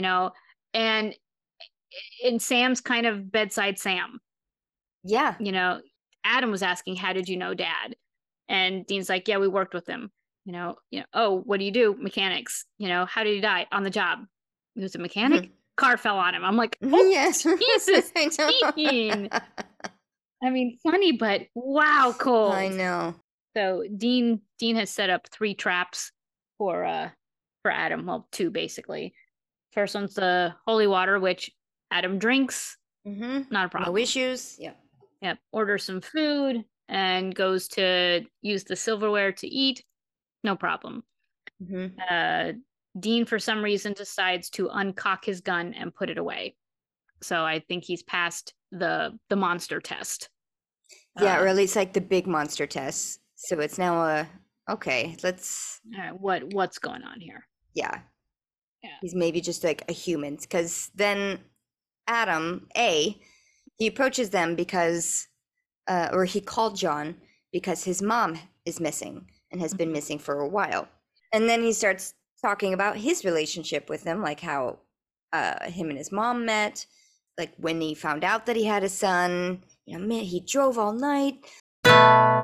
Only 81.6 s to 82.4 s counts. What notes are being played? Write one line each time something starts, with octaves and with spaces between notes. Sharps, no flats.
B2 A3 B4